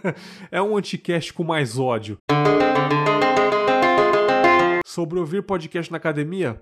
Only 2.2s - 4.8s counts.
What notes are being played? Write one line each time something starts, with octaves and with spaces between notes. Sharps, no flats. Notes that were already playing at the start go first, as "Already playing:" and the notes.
D3
G#3
C4
D3
D3
G#3
C4
G#3
G#3
C4
F4
G#3
G#3
C4
F4
F3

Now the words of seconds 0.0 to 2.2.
é um anticast com mais ódio.